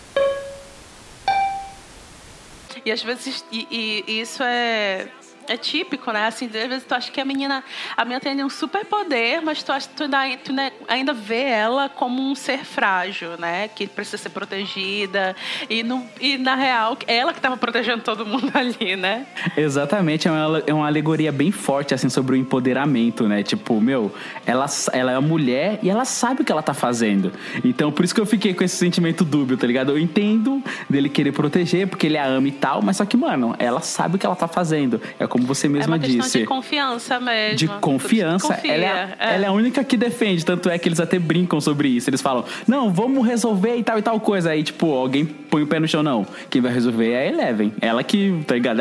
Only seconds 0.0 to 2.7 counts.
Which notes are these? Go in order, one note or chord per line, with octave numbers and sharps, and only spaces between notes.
C#5
G5